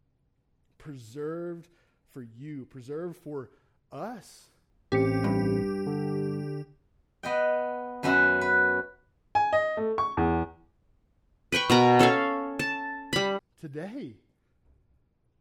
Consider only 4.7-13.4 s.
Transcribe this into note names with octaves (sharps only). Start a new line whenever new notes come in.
A1 C4 G4 C#7
G2
D3
B3 D#5 G5
F#2 B3 C#4 F#4 E5
B4
G#5
D#5
A3
C#6
E2
B4 G5 B5 C#6
B2 A#4 A#5
C#4 A4 C#5 F5
A5
G3 B5